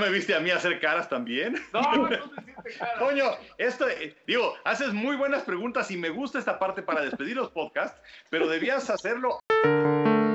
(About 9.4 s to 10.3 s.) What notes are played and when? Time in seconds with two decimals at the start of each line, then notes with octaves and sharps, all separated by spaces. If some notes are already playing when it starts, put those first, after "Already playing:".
9.50 A4
9.64 D3 A#4
9.85 D3
10.05 A3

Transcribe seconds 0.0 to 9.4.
me viste a mí hacer caras también? No, no me hiciste caras. Coño, esto, eh, digo, haces muy buenas preguntas y me gusta esta parte para despedir los podcasts, pero debías hacerlo